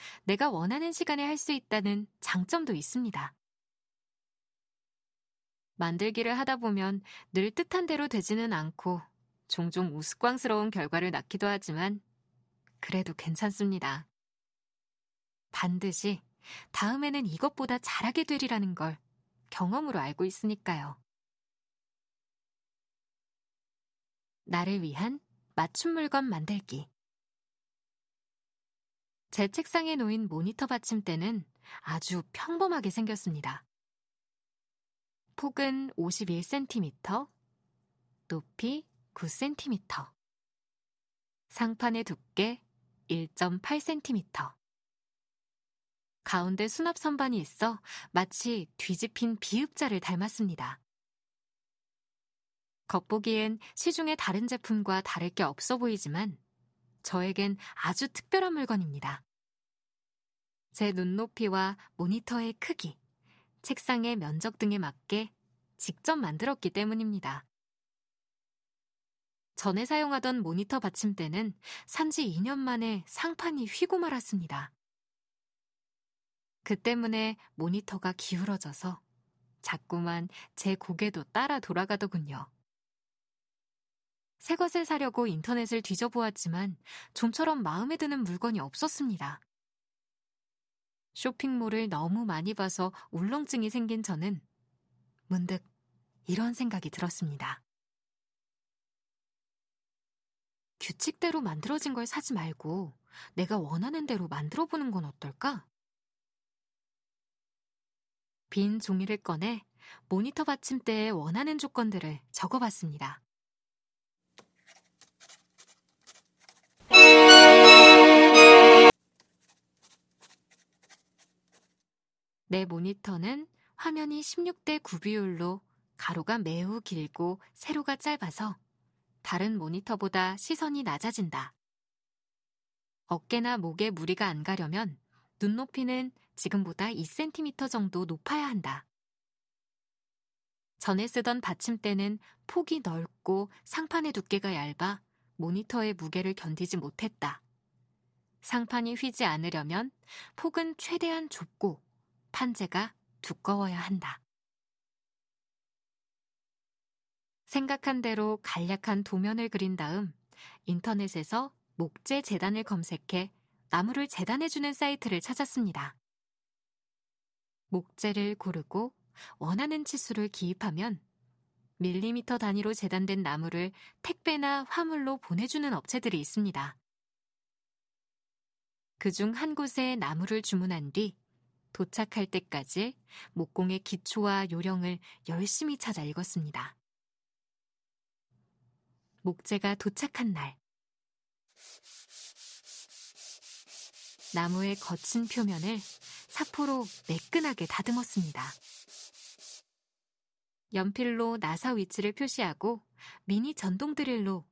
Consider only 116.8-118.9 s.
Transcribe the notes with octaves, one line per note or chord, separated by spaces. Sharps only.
A#3 D#4 F#4 E6
F#6
E6
A#3 D#4 F#4 D#6